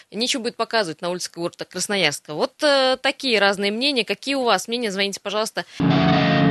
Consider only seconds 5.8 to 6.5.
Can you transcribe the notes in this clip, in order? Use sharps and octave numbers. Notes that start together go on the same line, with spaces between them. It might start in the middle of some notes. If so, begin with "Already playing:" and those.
Already playing: D3 F3 A3 C#4
E5 F#5
F#5
D#5 F5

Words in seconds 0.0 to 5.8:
нечего будет показывать на улице города Красноярска. Вот э, такие разные мнения. Какие у вас мнения? Звоните, пожалуйста,